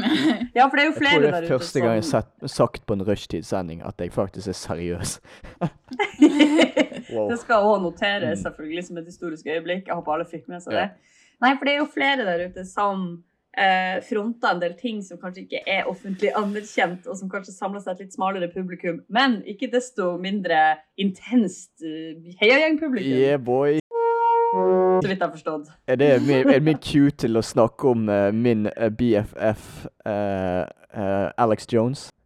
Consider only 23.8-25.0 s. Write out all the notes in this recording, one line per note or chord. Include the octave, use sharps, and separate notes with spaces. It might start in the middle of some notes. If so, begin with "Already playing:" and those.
A#4
F#3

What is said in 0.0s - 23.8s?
Ja, for det er jo jeg flere tror det der er ute første gang jeg har sagt på en rushtidssending at jeg faktisk er seriøs. wow. Det skal òg noteres Mm. selvfølgelig som et historisk øyeblikk. Jeg håper alle fikk med seg Ja. det. Nei, for det er jo flere der ute som eh, fronta en del ting som kanskje ikke er offentlig anerkjent, og som kanskje samler seg et litt smalere publikum, men ikke desto mindre intenst uh, heiagjengpublikum, Yeah, boy.